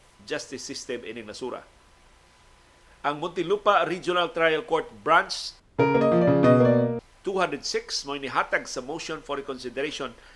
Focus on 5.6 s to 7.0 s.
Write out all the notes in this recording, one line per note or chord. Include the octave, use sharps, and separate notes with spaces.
C#3 A#4
A#3
D#5
F3
D5
C#3
B2 D#5
A#3 D5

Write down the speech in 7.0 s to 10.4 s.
206 mo nihatag sa motion for reconsideration